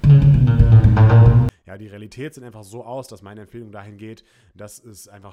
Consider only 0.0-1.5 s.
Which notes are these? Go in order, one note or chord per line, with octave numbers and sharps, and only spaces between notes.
D3
C#3
C#3
B2
A#2
A#2
A2
G#2
A2
A#2
B2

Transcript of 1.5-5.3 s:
Ja, die Realität sieht einfach so aus, dass meine Empfehlung dahin geht, dass es einfach